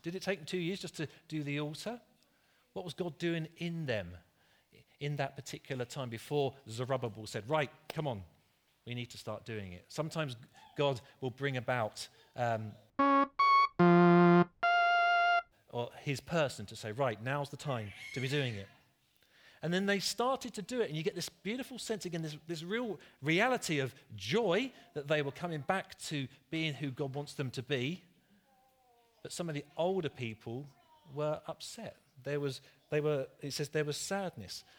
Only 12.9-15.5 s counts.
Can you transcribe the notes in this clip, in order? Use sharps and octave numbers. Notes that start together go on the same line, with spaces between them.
C#4
C#6
F3
F5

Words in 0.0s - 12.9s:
Did it take them two years just to do the altar? What was God doing in them in that particular time before Zerubbabel said, Right, come on, we need to start doing it? Sometimes God will bring about um,